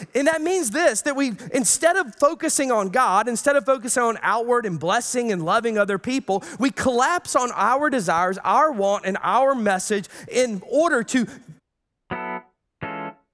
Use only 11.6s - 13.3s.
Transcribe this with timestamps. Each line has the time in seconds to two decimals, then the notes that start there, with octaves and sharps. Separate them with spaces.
12.11 F#3 B3 E4 A4
12.83 E3 G#3 C#4 F4 A4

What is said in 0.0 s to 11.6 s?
And that means this that we, instead of focusing on God, instead of focusing on outward and blessing and loving other people, we collapse on our desires, our want, and our message in order to